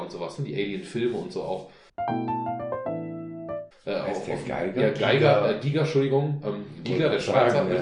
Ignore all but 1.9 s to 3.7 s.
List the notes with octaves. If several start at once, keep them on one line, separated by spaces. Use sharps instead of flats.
F5
B2 A3 E4 G5
A5
F5
D5
C5
A2 E3 B3 D4 E5
D5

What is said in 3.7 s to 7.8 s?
Äh, Heißt auf, der Geiger? Ja, Geiger, Giga. äh, Giga, Entschuldigung, ähm, Giga, der Schweizer, sagen, ja.